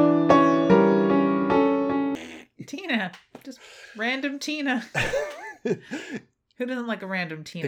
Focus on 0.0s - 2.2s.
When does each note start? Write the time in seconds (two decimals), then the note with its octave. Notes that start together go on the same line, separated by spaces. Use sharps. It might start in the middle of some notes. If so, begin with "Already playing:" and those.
Already playing: E3 D4 D5
0.29 E3 C#4 C#5
0.70 G3 A#4
1.10 C#4
1.50 C#4 A4
1.90 C#4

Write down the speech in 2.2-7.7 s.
Tina, just random Tina. Who doesn't like a random Tina?